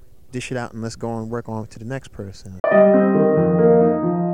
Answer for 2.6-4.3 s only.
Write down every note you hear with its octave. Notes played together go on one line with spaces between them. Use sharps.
D5
G3 D#5
C4
D#3
F2
A#3
D#4
F3